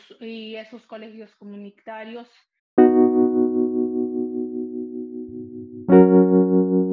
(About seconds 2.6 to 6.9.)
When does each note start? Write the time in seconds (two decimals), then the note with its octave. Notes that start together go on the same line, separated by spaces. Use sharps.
2.78 B3 D#4 F#4
5.89 F#3 C#4 F#4 A#4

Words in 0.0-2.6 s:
y esos colegios comunitarios